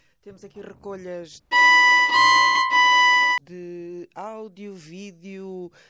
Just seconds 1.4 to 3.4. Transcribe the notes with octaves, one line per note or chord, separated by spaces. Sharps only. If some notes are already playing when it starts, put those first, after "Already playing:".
B5
B5 C6
B5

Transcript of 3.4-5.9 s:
de áudio, vídeo,